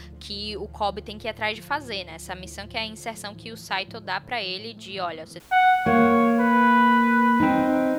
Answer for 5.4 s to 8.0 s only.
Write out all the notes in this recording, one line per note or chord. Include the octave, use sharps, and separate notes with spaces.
F#5
A#3 C#5
B4
C4 D#4